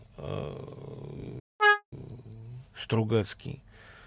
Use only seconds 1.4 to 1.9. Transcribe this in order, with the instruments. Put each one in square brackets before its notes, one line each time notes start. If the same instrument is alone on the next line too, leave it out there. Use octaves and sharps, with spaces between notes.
[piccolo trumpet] G#4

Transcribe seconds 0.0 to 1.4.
э,